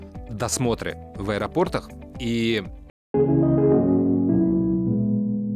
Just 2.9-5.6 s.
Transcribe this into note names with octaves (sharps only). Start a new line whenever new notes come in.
C#2 C#3 E3 A#3 C#4 G#4
E4
D#5
G#4
G#2 F#3 A#3 C#4 F#4
C#2 B2 F#3 B3 E4
A#2 G#3 B3